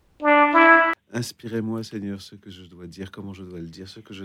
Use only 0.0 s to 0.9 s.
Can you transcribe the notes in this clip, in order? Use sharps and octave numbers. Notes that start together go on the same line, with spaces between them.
D4
E4